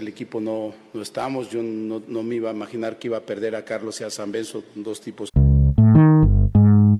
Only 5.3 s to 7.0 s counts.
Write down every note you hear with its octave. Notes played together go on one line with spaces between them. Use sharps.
C#2
A2
D#3
G1
G#2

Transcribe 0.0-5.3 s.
el equipo no, no estamos. Yo no, me iba a imaginar que iba a perder a Carlos y a San Benzo, dos tipos